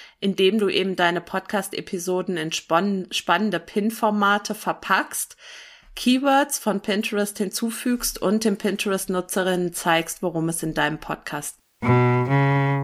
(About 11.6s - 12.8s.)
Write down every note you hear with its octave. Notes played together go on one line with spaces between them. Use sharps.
B2
C#3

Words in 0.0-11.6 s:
indem du eben deine Podcast-Episoden in spannende Pin-Formate verpackst, Keywords von Pinterest hinzufügst und den Pinterest-Nutzerinnen zeigst, worum es in deinem Podcast